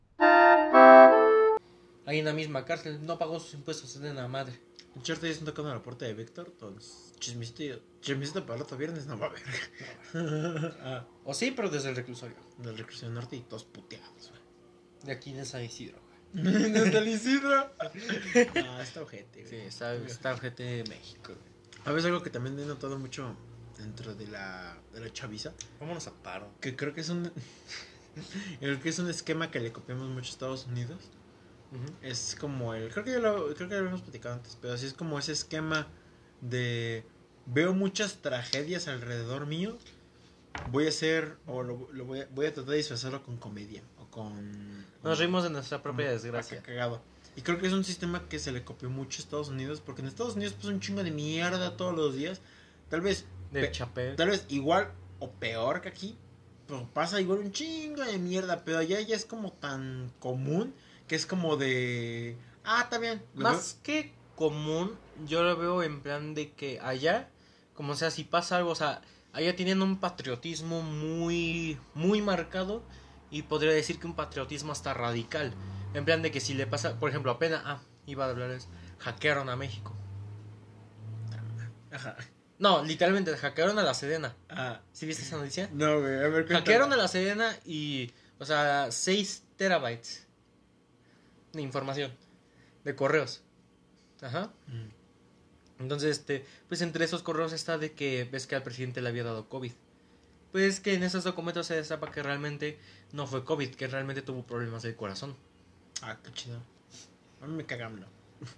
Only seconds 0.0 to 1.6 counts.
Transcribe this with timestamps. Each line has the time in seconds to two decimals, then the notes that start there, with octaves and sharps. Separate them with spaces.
0.21 D#4 F4 A5 A#5
0.73 C4 E4 G4 E5 C#6
1.11 A4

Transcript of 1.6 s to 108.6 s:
Ahí en la misma cárcel, no pagó sus impuestos, es de la madre. Echarte ya están tocando la puerta de Víctor, entonces chismecito, chismecito para el otro viernes no va a haber. ah, O sí, pero desde el reclusorio. del reclusión norte y todos puteados, güey. De aquí de San Isidro, güey. Desde el Isidro. Ah, está ojete, Sí, güey. está, está gente de México, güey. Veces algo que también he notado mucho dentro de la, de la chaviza, Vámonos a paro. que creo que es un creo que es un esquema que le copiamos mucho a Estados Unidos. Es como el creo que ya lo creo que ya lo hemos platicado antes, pero así es como ese esquema de veo muchas tragedias alrededor mío. Voy a hacer o lo, lo voy, a, voy a tratar de disfrazarlo con comedia o con Nos reímos de nuestra propia desgracia. cagado. Y creo que es un sistema que se le copió mucho a Estados Unidos, porque en Estados Unidos pasa un chingo de mierda todos los días. Tal vez, De Pe- Chapel. tal vez igual o peor que aquí, pero pasa igual un chingo de mierda, pero allá ya es como tan común que es como de, ah, está bien. Más que común, yo lo veo en plan de que allá, como sea, si pasa algo, o sea, allá tienen un patriotismo muy, muy marcado y podría decir que un patriotismo hasta radical. En plan de que si le pasa, por ejemplo, apenas, ah, iba a hablarles, hackearon a México. Ajá. No, literalmente, hackearon a la Sedena. Ah, ¿Sí viste esa noticia? no, güey, a ver, cuéntame. Hackearon a la Sedena y, o sea, 6 terabytes de información, de correos. Ajá. Mm. Entonces, este, pues entre esos correos está de que ves que al presidente le había dado COVID. Pues que en esos documentos se destapa que realmente no fue COVID, que realmente tuvo problemas del corazón. Ah, qué chido. A mí me cagamlo.